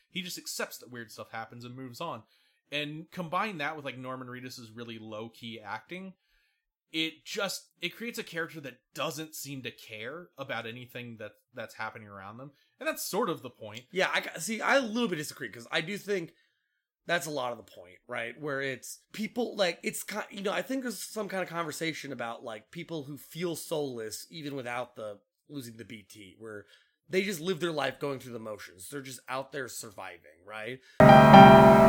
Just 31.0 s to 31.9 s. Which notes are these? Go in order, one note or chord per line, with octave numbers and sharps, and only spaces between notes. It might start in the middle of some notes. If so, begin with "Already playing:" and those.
Already playing: D2 C3 G3 D#5
G5
C3 G3 G5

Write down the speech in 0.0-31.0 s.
He just accepts that weird stuff happens and moves on. And combine that with like Norman Reedus's really low key acting, it just it creates a character that doesn't seem to care about anything that that's happening around them. And that's sort of the point. Yeah, I see. I a little bit disagree because I do think that's a lot of the point, right? Where it's people like it's kind, you know, I think there's some kind of conversation about like people who feel soulless even without the losing the BT, where they just live their life going through the motions. They're just out there surviving, right?